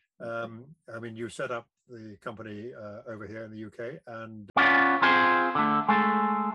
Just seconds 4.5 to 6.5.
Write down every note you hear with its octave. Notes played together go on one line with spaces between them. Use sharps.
B3 C#4 F4 D5
C4 F4 G#4 C5
D3 A3
G#3 A3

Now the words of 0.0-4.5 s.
Um, I mean, you set up the company uh, over here in the UK, and